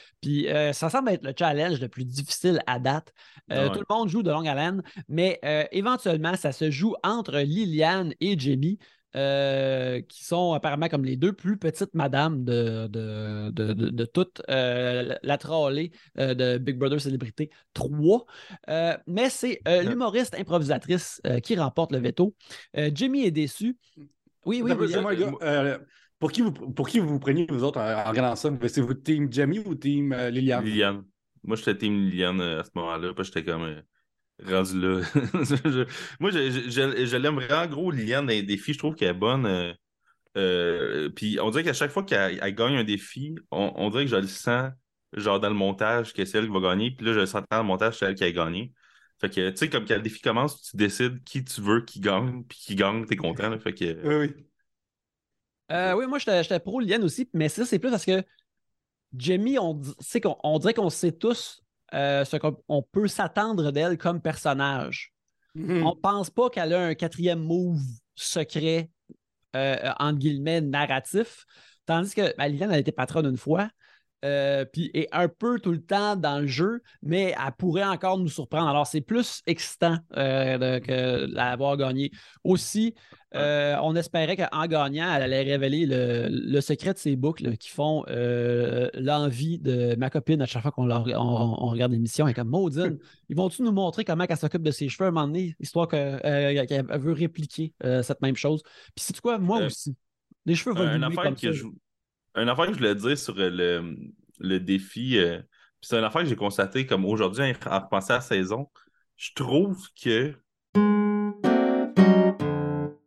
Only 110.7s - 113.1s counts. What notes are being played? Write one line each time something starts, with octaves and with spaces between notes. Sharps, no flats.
G#3
A3 A#3 C4 D4 F#4
F#3 G3 C#4 F#4 D#5 A#5
F2 D3